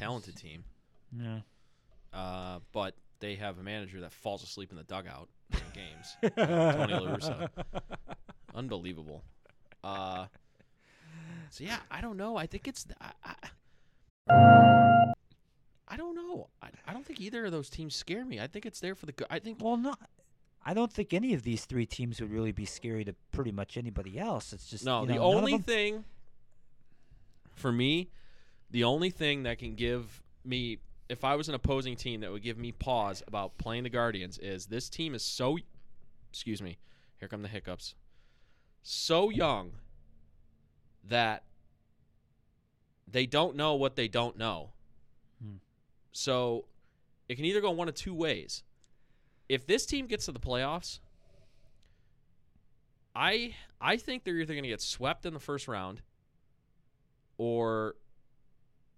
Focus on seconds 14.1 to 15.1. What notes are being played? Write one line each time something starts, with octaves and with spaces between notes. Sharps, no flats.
G#2 C3 A#3 F5